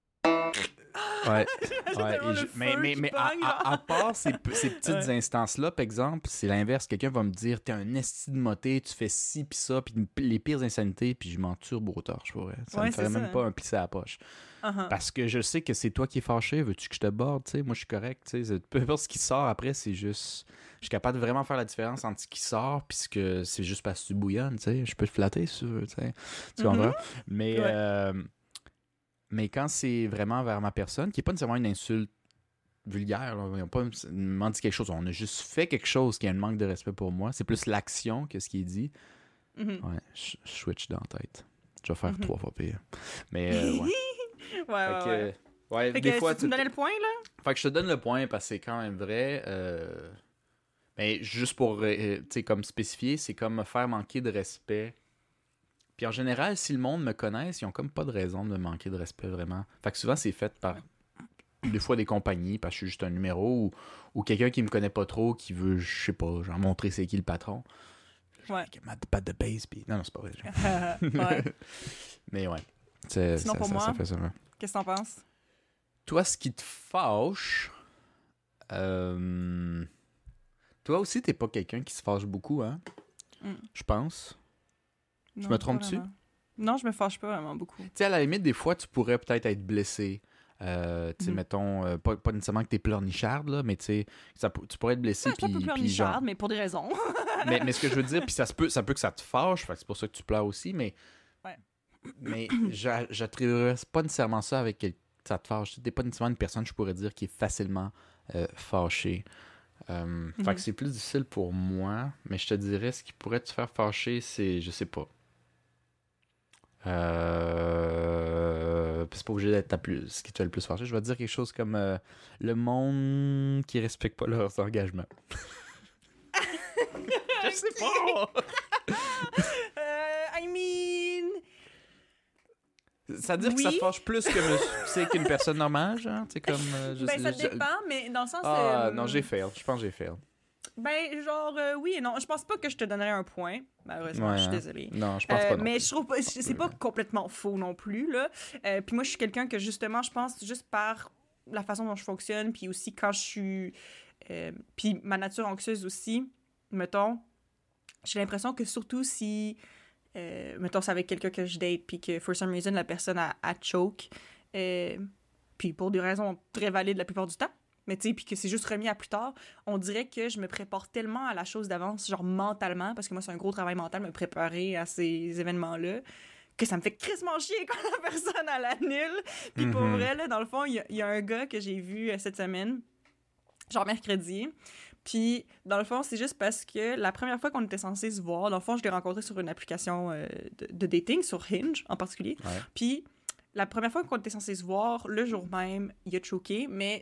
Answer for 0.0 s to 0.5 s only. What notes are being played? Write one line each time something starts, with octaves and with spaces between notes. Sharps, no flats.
E3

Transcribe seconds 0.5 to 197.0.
Ouais, ouais, je- mais, mais, mais à, à- à part ces, ces petites Ouais. instances-là, par exemple, c'est l'inverse. Quelqu'un va me dire T'es un esti de moté, tu fais ci pis ça, puis les pires insanités, puis je m'en turbo au torche, pour vrai. Ça Ouais, me ferait même hein. pas un plissé à la poche. Uh-huh. Parce que je sais que c'est toi qui es fâché. Veux-tu que je te borde? Tu sais, moi, je suis correct. tu sais. C'est- Peu importe ce qui sort après, c'est juste. Je suis capable de vraiment faire la différence entre ce qui sort puisque c'est juste parce que tu bouillonnes. Tu sais. Je peux te flatter si tu veux. Tu, sais. tu Mhm. comprends? Mais, euh, mais quand c'est vraiment vers ma personne, qui n'est pas nécessairement une insulte vulgaire, là, ils n'ont pas m'en dit quelque chose. On a juste fait quelque chose qui a un manque de respect pour moi. C'est plus l'action que ce qui est dit. Mhm. Ouais, je switch dans la tête. Je vais faire Mhm. trois fois pire. Mais euh, ouais. ouais Fait ouais que, ouais ouais, fait des que fois, si tu me donnais le point là? Fait que je te donne le point parce que c'est quand même vrai. euh, Mais juste pour, euh, tu sais, comme spécifier, c'est comme me faire manquer de respect. Puis en général, si le monde me connaisse, ils ont comme pas de raison de me manquer de respect vraiment. Fait que souvent, c'est fait par des fois des compagnies parce que je suis juste un numéro ou, ou quelqu'un qui me connaît pas trop qui veut, je sais pas, genre montrer c'est qui le patron. Ouais. Ma patte de base, puis... Non, non, c'est pas vrai. ouais Mais ouais. Sinon, ça, pour ça- moi- qu'est-ce que t'en penses? Toi, ce qui te fâche, euh, toi aussi, t'es pas quelqu'un qui se fâche beaucoup, hein? Mm. Je pense. Non, me pas trompe-tu? Non, je me fâche pas vraiment beaucoup. Tu sais, à la limite, des fois, tu pourrais peut-être être blessé. Euh, tu sais, Mhm. mettons, euh, pas, pas nécessairement que t'es pleurnicharde, là, mais tu sais, tu pourrais être blessé. Ouais, je suis un puis- peu puis genre- pleurnicharde, mais pour des raisons. mais, mais ce que je veux dire, puis ça se peut, ça peut que ça te fâche, fait que c'est pour ça que tu pleures aussi, mais. Ouais. Mais j'a- j'attribuerais pas nécessairement ça avec quel- ça te fâche. T'es pas nécessairement une personne, je pourrais dire, qui est facilement euh, fâchée. Euh, Fait Mhm. que c'est plus difficile pour moi, mais je te dirais, ce qui pourrait te faire fâcher, c'est. Je sais pas. Euh... C'est pas obligé d'être ta plus... ce qui te fait le plus fâcher. Je vais te dire quelque chose comme euh, le monde qui respecte pas leurs engagements. je sais pas! Euh, I mean... Ça veut dire que ça te fâche plus que sais, qu'une personne normale, genre? Tu sais, comme. euh, je ben, ça je- dépend, mais dans le sens... Ah, euh, non, j'ai fail. Je pense que j'ai fail. Ben, genre, euh, oui et non. Je pense pas que je te donnerais un point. Malheureusement, Ouais, je suis hein. désolée. Non, je pense Euh, pas. Non. mais je trouve pas, c'est pas complètement faux non plus là. Euh, puis moi je suis quelqu'un que justement je pense juste par la façon dont je fonctionne puis aussi quand je suis euh, puis ma nature anxieuse aussi, mettons, j'ai l'impression que surtout si euh, mettons c'est avec quelqu'un que je date puis que for some reason la personne a, a choke euh, puis pour des raisons très valides la plupart du temps mais tu sais, puis que c'est juste remis à plus tard, on dirait que je me prépare tellement à la chose d'avance, genre mentalement, parce que moi, c'est un gros travail mental, me préparer à ces événements-là, que ça me fait crissement chier quand la personne a l'annule. Puis pour Mhm. vrai, là, dans le fond, il y, a- il y a un gars que j'ai vu euh, cette semaine, genre mercredi. Puis, dans le fond, c'est juste parce que la première fois qu'on était censé se voir, dans le fond, je l'ai rencontré sur une application euh, de, de dating, sur Hinge en particulier. Ouais. Puis, la première fois qu'on était censé se voir, le jour même, il a choqué, mais